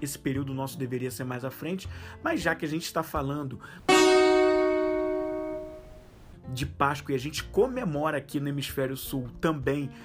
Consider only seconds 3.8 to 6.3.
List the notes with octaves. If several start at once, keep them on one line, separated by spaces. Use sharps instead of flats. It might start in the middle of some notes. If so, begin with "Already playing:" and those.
D#4 F#4